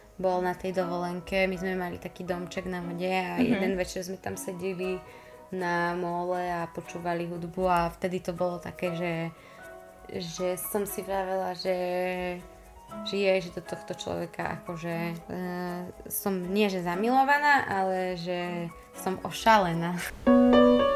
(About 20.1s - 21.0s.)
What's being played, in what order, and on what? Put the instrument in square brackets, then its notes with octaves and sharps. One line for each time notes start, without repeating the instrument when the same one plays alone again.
[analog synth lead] B3 [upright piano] C#5
[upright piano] D5
C#5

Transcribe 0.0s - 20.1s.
bol na tej dovolenke. My sme mali taký domček na vode a mm-hmm. jeden večer sme tam sedeli na mole a počúvali hudbu a vtedy to bolo také, že, že som si vravela, že že je, že do tohto človeka akože e, som nie že zamilovaná, ale že som ošalená.